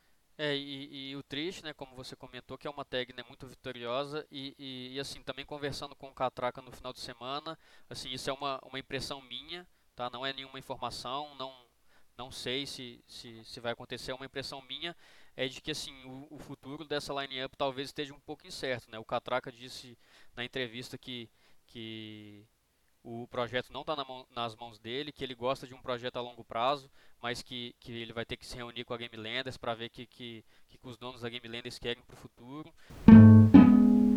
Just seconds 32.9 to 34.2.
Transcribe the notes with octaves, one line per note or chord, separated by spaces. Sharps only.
G#2 A3
G#3 A#3 B3 C#4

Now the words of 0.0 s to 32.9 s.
É, e, e, o triste, né, como você comentou, que é uma tag né, muito vitoriosa e, e, e, assim, também conversando com o Catraca no final de semana, assim, isso é uma, uma impressão minha, tá? Não é nenhuma informação, não não sei se, se, se, vai acontecer. Uma impressão minha é de que assim o, o futuro dessa line-up talvez esteja um pouco incerto. Né? O Catraca disse na entrevista que, que o projeto não está na nas mãos dele, que ele gosta de um projeto a longo prazo, mas que, que ele vai ter que se reunir com a Game Landers para ver o que, que, que, os donos da Game Landers querem para o futuro.